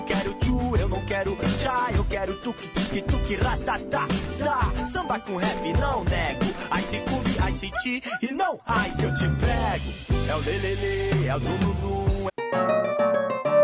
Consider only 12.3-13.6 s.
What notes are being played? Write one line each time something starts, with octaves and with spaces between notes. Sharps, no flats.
A#4
A#2 F#3 A3 C#5
D#5
D5
A#2 F#3 A3 D5
C#5
C5
D3 F#3 A3 D5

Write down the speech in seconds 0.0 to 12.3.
quero tchu, eu não quero chá Eu quero tuque, tuque, tuque, ratatá tá. Samba com rap, não nego. Ice Cube, Ice E não Ice eu te pego É o lelele, é o lululu,